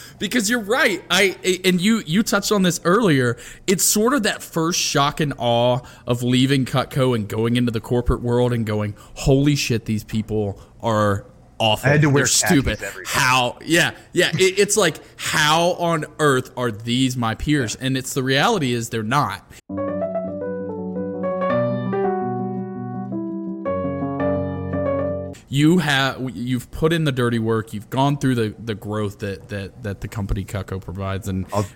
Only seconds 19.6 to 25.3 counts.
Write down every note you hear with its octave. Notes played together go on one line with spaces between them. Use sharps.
G2
C#5
F#3 D5
E5
F#3
E5
G2 D5
F#3 B4
G2
A4
F#3
G2 B4
F#3
C#5
F#3
C#5
B2 D5
G3
G3
G4
G3 F#4
B2
G3
G3
B2
G3
G3 E4
G3
G3
F#2 C#5
C#3
C#3
F#2 D5
C#3
F#2
C#3 D5
C#5
F#2
D5
C#3